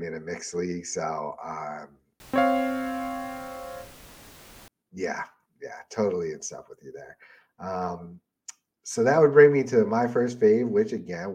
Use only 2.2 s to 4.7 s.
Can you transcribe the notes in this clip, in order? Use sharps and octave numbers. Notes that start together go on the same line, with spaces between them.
C4 C#5 F5